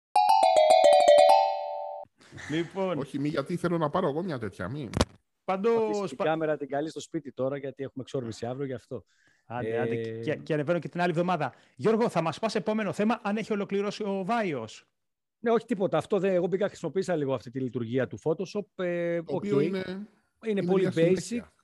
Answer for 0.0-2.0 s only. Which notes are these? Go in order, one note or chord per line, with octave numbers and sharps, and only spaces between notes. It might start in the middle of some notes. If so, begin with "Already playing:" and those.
F#5 G#5
G5 A5
E5 F#5
D#5 F5
E5 F#5
D5 E5
F#5
F5
D5 E5
E5 F#5
G5 A5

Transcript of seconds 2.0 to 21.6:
Λοιπόν... Όχι, μη, γιατί θέλω να πάρω εγώ μια τέτοια, μη. Παντός... Την κάμερα την καλή στο σπίτι τώρα, γιατί έχουμε εξόρμηση αύριο γι' αυτό. Άντε, ε... άντε, και, και ανεβαίνω και την άλλη εβδομάδα. Γιώργο, θα μας πας επόμενο θέμα, αν έχει ολοκληρώσει ο Βάιος. Ναι, όχι τίποτα. Αυτό δεν, εγώ μπήκα χρησιμοποίησα λίγο αυτή τη λειτουργία του Photoshop. Ε, το οποίο είναι είναι, πολύ basic.